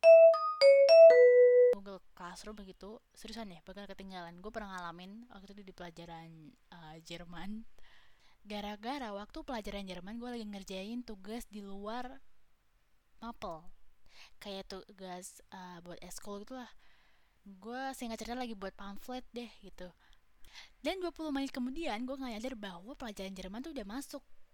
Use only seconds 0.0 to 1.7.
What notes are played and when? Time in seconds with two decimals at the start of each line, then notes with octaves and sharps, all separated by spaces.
0.04 E5
0.34 D#6
0.61 C#5
0.89 E5
1.10 B4